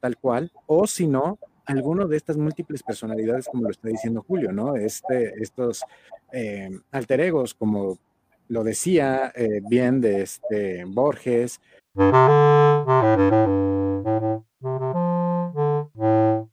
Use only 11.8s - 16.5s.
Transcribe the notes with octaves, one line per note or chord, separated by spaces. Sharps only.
G2
C3
D3
C3
A2
G2
A2
G2
A2
A2
C3
C3
F3
D3
A2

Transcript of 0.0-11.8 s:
tal cual, o si no, alguno de estas múltiples personalidades, como lo está diciendo Julio, ¿no? Este, estos eh, alter egos, como lo decía eh, bien de este Borges,